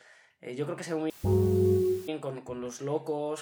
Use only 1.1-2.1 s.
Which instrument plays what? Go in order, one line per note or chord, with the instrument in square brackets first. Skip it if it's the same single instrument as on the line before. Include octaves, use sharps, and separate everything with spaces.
[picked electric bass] G2 F#3 G#3 [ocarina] F#4